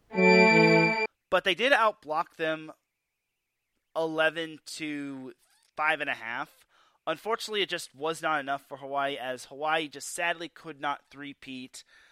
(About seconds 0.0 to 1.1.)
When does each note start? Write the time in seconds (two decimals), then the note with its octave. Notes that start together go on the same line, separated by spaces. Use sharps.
0.16 F#3 A3 D7
0.51 E3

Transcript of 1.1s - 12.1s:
but they did outblock them 11 to 5.5. Unfortunately, it just was not enough for Hawaii, as Hawaii just sadly could not three-peat.